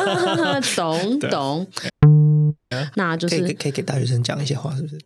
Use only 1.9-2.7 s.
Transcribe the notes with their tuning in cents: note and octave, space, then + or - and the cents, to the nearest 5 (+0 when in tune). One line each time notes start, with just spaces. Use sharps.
D3 +45